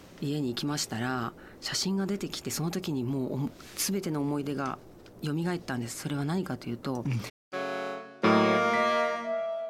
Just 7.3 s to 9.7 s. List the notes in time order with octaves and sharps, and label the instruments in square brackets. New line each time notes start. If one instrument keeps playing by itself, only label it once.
[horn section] C#3 F#3 A3
[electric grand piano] A2 F#3 [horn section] A#3 [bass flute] D#5
[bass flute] D#5 [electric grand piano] B6
[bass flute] E5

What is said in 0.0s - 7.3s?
家に行きましたら写真が出てきてその時にもう全ての思い出が蘇ったんです。それは何かというと、うん、